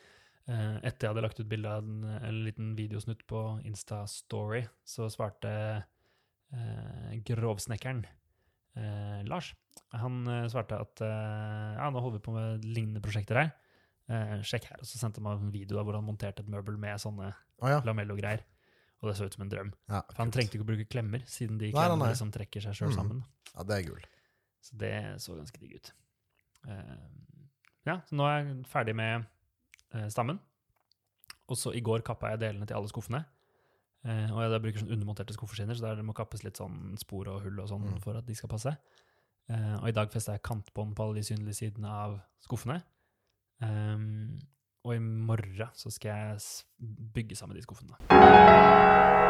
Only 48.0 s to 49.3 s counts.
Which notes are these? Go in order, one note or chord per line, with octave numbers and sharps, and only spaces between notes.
C#2 C#3 F#3 G#5
F#5
G#5
E5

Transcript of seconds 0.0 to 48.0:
Eh, Etter jeg hadde lagt ut bilde av en, en liten videosnutt på Insta-story, så svarte eh, grovsnekkeren eh, Lars. Han eh, svarte at eh, ja, nå holder vi på med lignende prosjekter her. Eh, sjekk her. Og så sendte han meg en video av hvor han monterte et møbel med sånne oh, lamello-greier. Og det så ut som en drøm. ja. For han trengte ikke å bruke klemmer, siden de klemmene liksom trekker seg sjøl Mm. sammen. Ja, det er gull. Så det så ganske digg ut. Uh, ja, så nå er jeg ferdig med uh, stammen. Og så i går kappa jeg delene til alle skuffene. Uh, og jeg bruker sånn undermonterte skuffeskinner, så der må kappes litt sånn spor og hull og sånn Mm. for at de skal passe. Og i dag festa jeg kantbånd på alle de synlige sidene av skuffene. Um, og i morgen så skal jeg bygge sammen de skuffene.